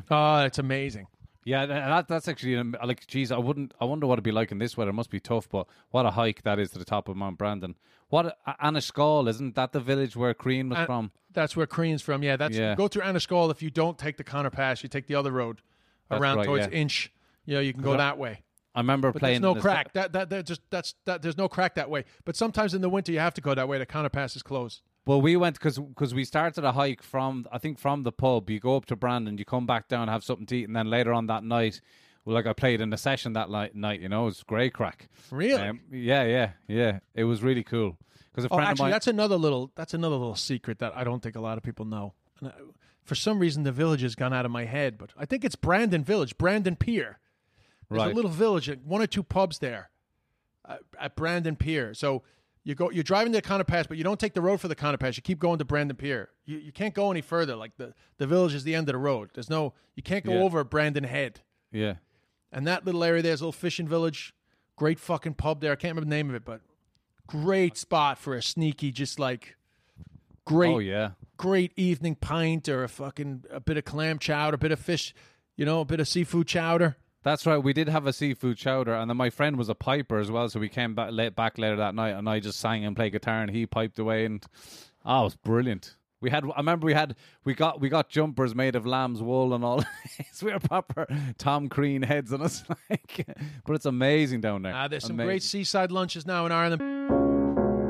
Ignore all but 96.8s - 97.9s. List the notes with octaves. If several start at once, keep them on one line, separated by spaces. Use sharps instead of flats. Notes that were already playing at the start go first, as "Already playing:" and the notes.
Already playing: C#4
C#2 B2 G#3 C#4 F4
C#2 B2 G#3 C#4 F4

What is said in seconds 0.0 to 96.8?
Oh, it's amazing. Yeah, that, that's actually um, like, geez, I wouldn't. I wonder what it'd be like in this weather. It must be tough, but what a hike that is to the top of Mount Brandon. What a- Annascaul, isn't that the village where Crean was An- from? That's where Crean's from. Yeah, that's Yeah. go through Annascaul. If you don't take the Conor Pass, you take the other road That's around right, towards yeah. Inch. You know, you can go that way. I remember But playing. there's no crack. That that that just that's that. There's no crack that way. But sometimes in the winter you have to go that way. The Conor Pass is closed. Well, we went because we started a hike from I think from the pub. You go up to Brandon, you come back down, have something to eat, and then later on that night, well, like I played in a session that li- night. You know, it was great crack. Really? Um, yeah, yeah, yeah. It was really cool because a Oh, friend actually, of mine. that's another little that's another little secret that I don't think a lot of people know. And I, for some reason, the village has gone out of my head, but I think it's Brandon Village, Brandon Pier. There's Right. a little village, one or two pubs there uh, at Brandon Pier. So you go, you're driving to the Conor Pass, but you don't take the road for the Conor Pass. You keep going to Brandon Pier. You, you can't go any further. Like the, the village is the end of the road. There's no, you can't go Yeah. over Brandon Head. yeah, And that little area there's a little fishing village. Great fucking pub there. I can't remember the name of it, but great spot for a sneaky, just like great, oh yeah, great evening pint or a fucking a bit of clam chowder, a bit of fish, you know, a bit of seafood chowder. That's right. We did have a seafood chowder, and then my friend was a piper as well. So we came back late, back later that night, and I just sang and played guitar, and he piped away, and oh, it was brilliant. We had, I remember we had, we got, we got jumpers made of lamb's wool and all. so we were proper Tom Crean heads on us, like. But it's amazing down there. Ah, there's some great seaside lunches now in Ireland.